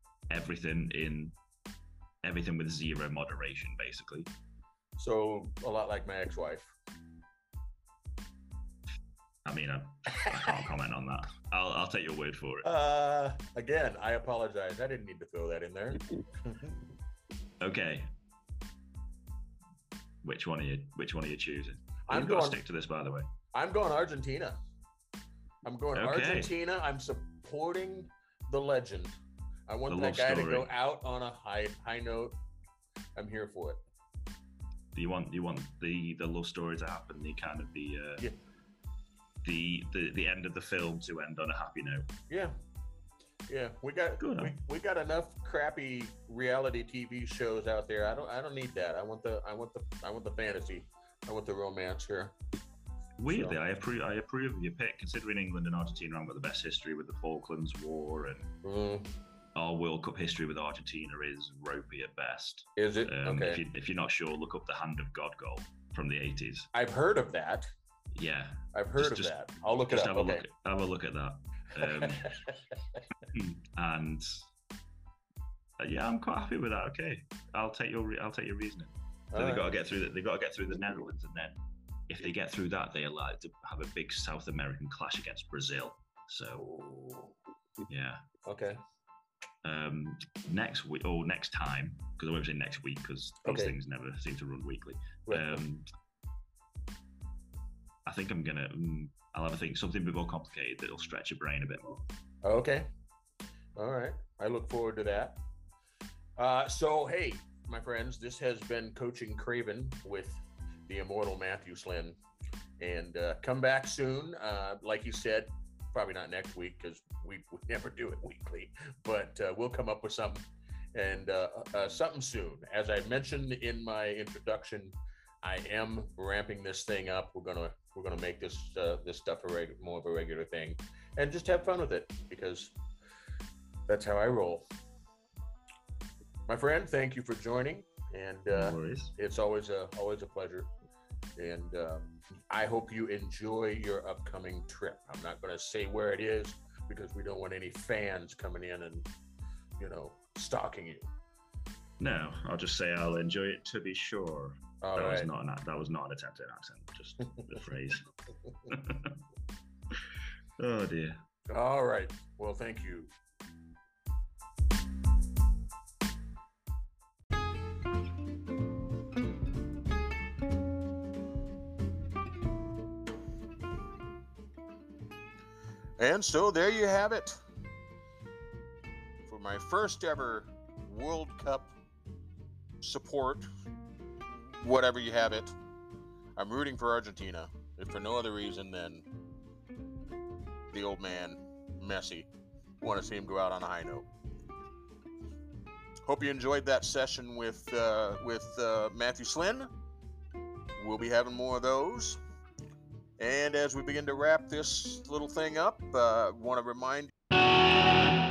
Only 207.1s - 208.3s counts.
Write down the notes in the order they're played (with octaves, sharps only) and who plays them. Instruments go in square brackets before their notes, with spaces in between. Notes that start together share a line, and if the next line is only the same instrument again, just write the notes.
[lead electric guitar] E2 F#4